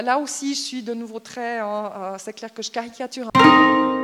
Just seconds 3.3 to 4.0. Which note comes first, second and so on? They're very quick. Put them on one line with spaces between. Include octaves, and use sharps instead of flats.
C4 A#4 D#4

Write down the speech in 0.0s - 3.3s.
Et là aussi, je suis de nouveau très, hein, euh, c'est clair que je caricature